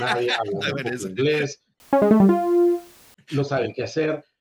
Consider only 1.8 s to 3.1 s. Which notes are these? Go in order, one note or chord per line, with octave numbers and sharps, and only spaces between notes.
C#4
G#3
A3
G3
F4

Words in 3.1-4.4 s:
no saben qué hacer